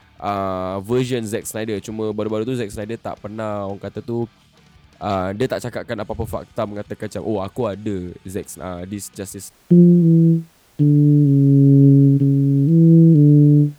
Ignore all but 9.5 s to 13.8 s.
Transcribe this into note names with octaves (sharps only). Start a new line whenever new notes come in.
F3
E3
D3
C#3
C#3
E3
D3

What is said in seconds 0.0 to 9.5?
uh, Version Zack Snyder. Cuma baru-baru tu Zack Snyder tak pernah Orang kata tu uh, dia tak cakapkan apa-apa fakta mengatakan macam oh aku ada Zack uh, this Justice